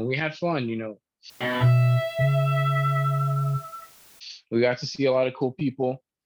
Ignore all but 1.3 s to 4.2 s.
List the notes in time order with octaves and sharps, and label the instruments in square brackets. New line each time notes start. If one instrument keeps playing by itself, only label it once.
[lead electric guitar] B2
[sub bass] B2 [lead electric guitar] E5
[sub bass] C#3